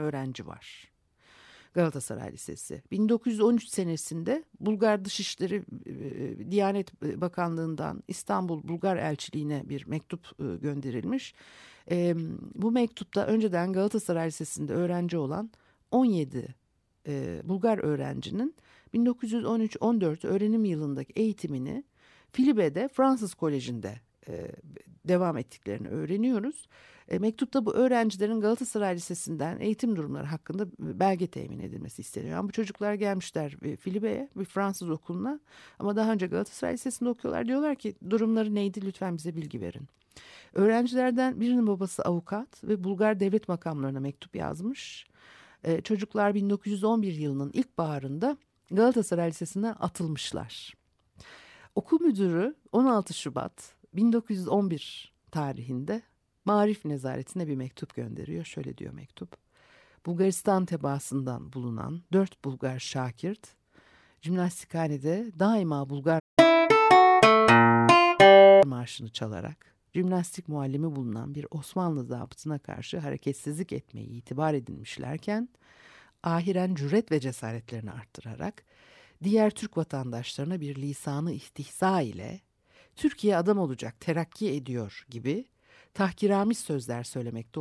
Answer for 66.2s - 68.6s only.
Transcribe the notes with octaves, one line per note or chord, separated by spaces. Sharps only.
E4
A4
F#4
A3
A#2
F4
G3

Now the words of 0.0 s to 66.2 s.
öğrenci var. Galatasaray Lisesi. 1913 senesinde Bulgar Dışişleri e, Diyanet Bakanlığı'ndan İstanbul Bulgar Elçiliğine bir mektup e, gönderilmiş. E, bu mektupta önceden Galatasaray Lisesi'nde öğrenci olan 17 Bulgar öğrencinin 1913-14 öğrenim yılındaki eğitimini Filibe'de Fransız Koleji'nde e, devam ettiklerini öğreniyoruz. E, mektupta bu öğrencilerin Galatasaray Lisesi'nden eğitim durumları hakkında belge temin edilmesi isteniyor. Yani bu çocuklar gelmişler e, Filibe'ye bir Fransız okuluna ama daha önce Galatasaray Lisesi'nde okuyorlar. Diyorlar ki durumları neydi lütfen bize bilgi verin. Öğrencilerden birinin babası avukat ve Bulgar devlet makamlarına mektup yazmış. E, çocuklar 1911 yılının ilk baharında Galatasaray Lisesi'ne atılmışlar. Okul müdürü 16 Şubat 1911 tarihinde Marif Nezaretine bir mektup gönderiyor. Şöyle diyor mektup. Bulgaristan tebaasından bulunan dört Bulgar şakirt Cimnastikhanede daima Bulgar